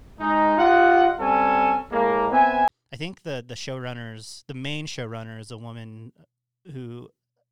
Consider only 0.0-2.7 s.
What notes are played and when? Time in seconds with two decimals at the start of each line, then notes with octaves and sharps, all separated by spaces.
0.20 G#3 D#4
0.58 F4 G4 D#5 F#5
1.20 G3 C4 C#4 A4 G#5
1.91 A2 G#3 A#3
2.31 B3 C4 E5 G#5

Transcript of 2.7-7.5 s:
I think the the showrunners, the main showrunner, is a woman who